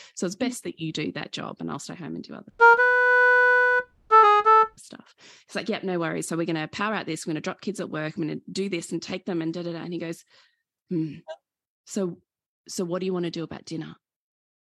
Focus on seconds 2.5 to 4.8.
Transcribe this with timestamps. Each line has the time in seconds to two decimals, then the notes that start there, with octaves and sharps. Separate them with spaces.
2.61 A#4
2.78 B4
4.11 A4
4.23 G#4
4.45 A4